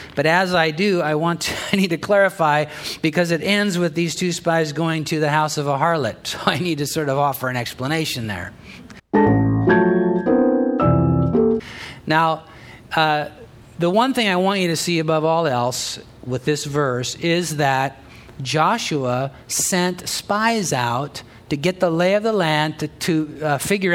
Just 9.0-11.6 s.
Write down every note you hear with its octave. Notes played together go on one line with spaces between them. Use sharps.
G#3 D4 A4 A5 A#6
A1
F3 F#3 A3 A5 G6 G#6
B3 C4 D4 E4 A#4 C5
C2 F2 E3 D5 E6
A#3 G4 A4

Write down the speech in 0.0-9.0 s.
But as I do, I want to, I need to clarify because it ends with these two spies going to the house of a harlot. So I need to sort of offer an explanation there.